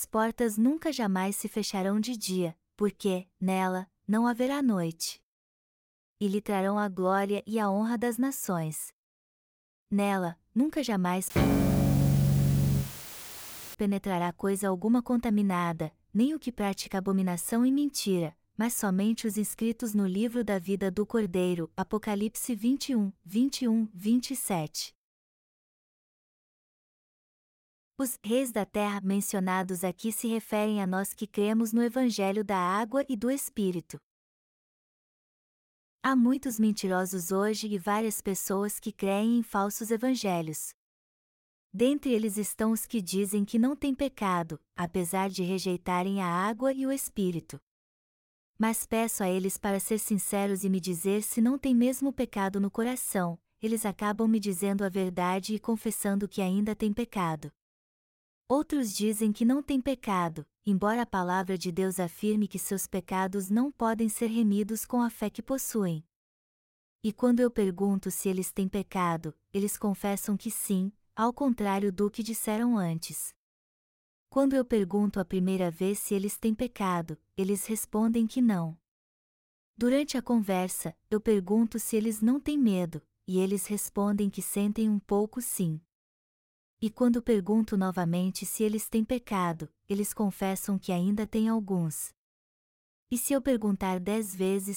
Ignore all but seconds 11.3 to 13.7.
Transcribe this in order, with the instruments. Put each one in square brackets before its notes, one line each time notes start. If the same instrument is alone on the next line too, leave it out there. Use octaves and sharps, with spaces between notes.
[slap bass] F#1 C#2 A2 C#3